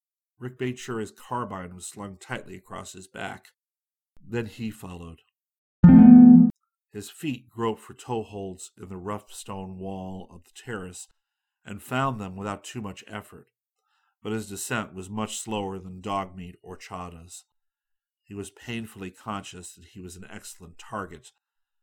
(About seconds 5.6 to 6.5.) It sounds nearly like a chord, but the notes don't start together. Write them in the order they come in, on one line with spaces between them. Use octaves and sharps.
F3 C4 A3 B3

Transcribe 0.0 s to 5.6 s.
Rick made sure his carbine was slung tightly across his back. Then he followed.